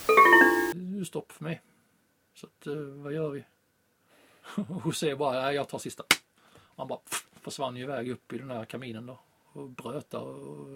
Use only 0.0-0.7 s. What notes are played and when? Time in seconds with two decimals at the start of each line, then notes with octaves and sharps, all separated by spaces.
0.09 A4
0.17 G4
0.25 F4
0.33 E4
0.41 D4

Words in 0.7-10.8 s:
det stopp för mig. Så att, eh, vad gör vi? Och José bara, nej jag tar sista. Han bara pff, försvann ju iväg upp i den här kaminen då. Och bröt och,